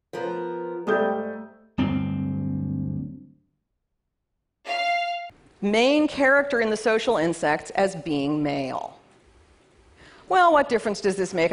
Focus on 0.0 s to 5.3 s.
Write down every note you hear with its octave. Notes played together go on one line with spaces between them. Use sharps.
F3 B3 A#4
G#2 G3 A3 D#6 G6
D1 G2 C4
F5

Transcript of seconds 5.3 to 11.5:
main character in the social insects as being male. Well, what difference does this make?